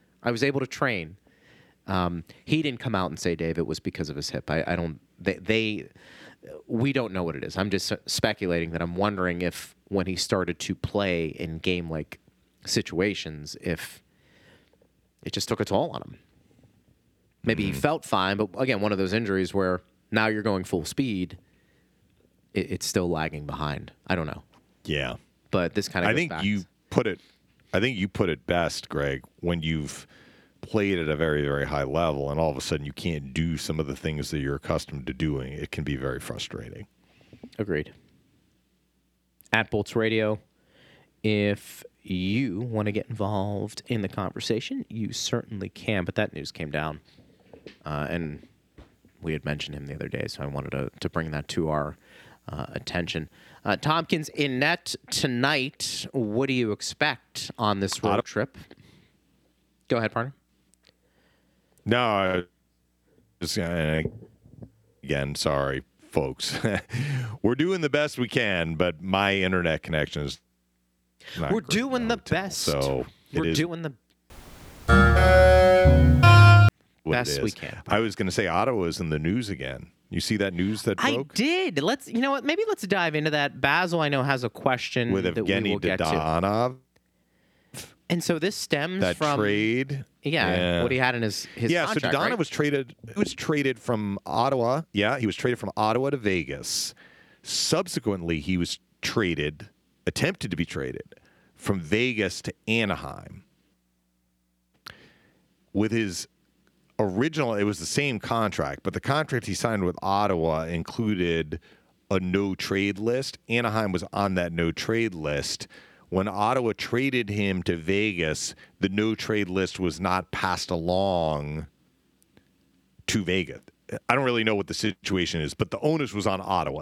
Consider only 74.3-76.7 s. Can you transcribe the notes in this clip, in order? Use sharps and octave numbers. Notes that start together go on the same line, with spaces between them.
D1 A#2 G3
F#3
D#2 C#3 B3
G#2 F4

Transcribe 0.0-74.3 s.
I was able to train. Um, he didn't come out and say, Dave, it was because of his hip. I, I don't, they, they, we don't know what it is. I'm just speculating that I'm wondering if when he started to play in game like situations, if it just took a toll on him. Maybe he felt fine, but again, one of those injuries where now you're going full speed, it, it's still lagging behind. I don't know, Yeah. but this kind of I think you put it. I think you put it best, Greg, when you've played at a very, very high level, and all of a sudden you can't do some of the things that you're accustomed to doing. It can be very frustrating. agreed. At Bolts Radio, if you want to get involved in the conversation, you certainly can. But that news came down, uh, and we had mentioned him the other day, so I wanted to, to bring that to our uh, attention. Uh, Tomkins in net tonight. What do you expect on this road trip? Go ahead, partner. No, just uh, again, sorry, folks. We're doing the best we can, but my internet connection is. not We're doing in the hotel, best. So We're doing the